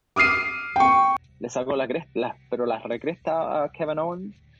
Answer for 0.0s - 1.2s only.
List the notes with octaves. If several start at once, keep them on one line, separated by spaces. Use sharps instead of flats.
D6 D#6 F6 C7 D#7
G5 C#6